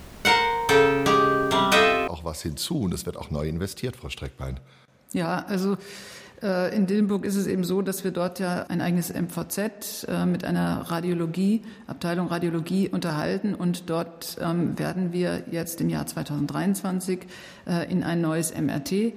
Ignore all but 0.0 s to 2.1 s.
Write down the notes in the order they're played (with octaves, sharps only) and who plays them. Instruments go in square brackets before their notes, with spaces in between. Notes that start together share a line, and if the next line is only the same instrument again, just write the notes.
[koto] A#4 C5 F#5
C#3 A4 G5
G#3 G4
C3 G3
F4 A4 D#5 E5 G5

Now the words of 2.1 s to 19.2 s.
auch was hinzu und es wird auch neu investiert, Frau Streckbein. Ja, also in Dillenburg ist es eben so, dass wir dort ja ein eigenes MVZ mit einer Radiologie, Abteilung Radiologie unterhalten und dort ähm, werden wir jetzt im Jahr 2023 in ein neues MRT